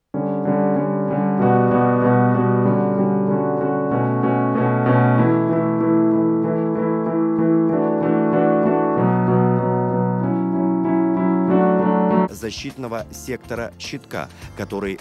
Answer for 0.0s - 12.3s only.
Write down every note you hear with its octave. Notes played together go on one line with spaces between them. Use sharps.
D3 G3 C#4
D3 G3 C#4
D3 G3 C#4
D3 G3 C#4
B2 G3 B3 F#4
B2 G3 B3 F#4
B2 G3 B3 F#4
B2 G3 B3 F#4
D3 G3 C#4 F#4
D3 G3 C#4 F#4
D3 G3 C#4 F#4
D3 G3 C#4 F#4
B2 A3 C#4 F#4
B2 A3 C#4 F#4
B2 A3 C#4 F#4
B2 A3 C#4 F#4
E3 A3 E4
E3 A3 E4
E3 A3 E4
E3 A3 E4
E3 A3 E4
E3 A3 E4
E3 A3 E4
E3 A3 E4
E3 A3 D4 F#4
E3 A3 D4 F#4
E3 A3 D4 F#4
E3 A3 D4 F#4
B2 F#3 B3
B2 F#3 B3
B2 F#3 B3
B2 F#3 B3
F#3 C#4 E4
F#3 C#4 E4
F#3 C#4 E4
F#3 C#4 E4
F#3 A3 D4 F#4
F#3 A3 D4 F#4
F#3 A3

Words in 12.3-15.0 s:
защитного сектора щитка, который